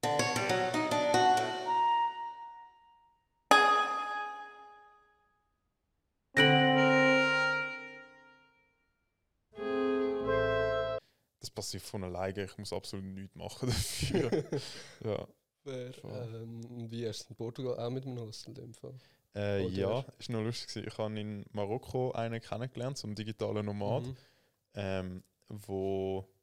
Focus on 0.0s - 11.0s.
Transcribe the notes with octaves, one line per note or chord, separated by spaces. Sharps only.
D3
C#5
G3
F#3
D#4
D4
F#4
A2
A#5
G#4
D3 C4 F#5 B5 A#6 D7 F#7
A#4
A3 C4 G#4
A1 A4 C5 E5